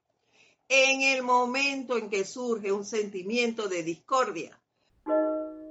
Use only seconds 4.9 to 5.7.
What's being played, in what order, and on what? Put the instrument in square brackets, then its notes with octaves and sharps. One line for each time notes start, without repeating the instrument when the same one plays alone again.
[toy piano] D#4 F#4 G#4 B4 D#5